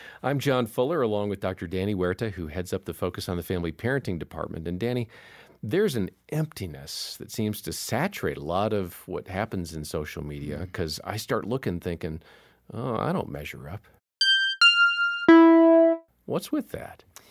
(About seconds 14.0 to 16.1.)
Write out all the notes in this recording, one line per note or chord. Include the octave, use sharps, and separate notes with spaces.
G6
F6
E4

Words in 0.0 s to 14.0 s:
I'm John Fuller, along with Dr. Danny Huerta, who heads up the Focus on the Family Parenting Department. And Danny, there's an emptiness that seems to saturate a lot of what happens in social media because I start looking thinking, oh, I don't measure up.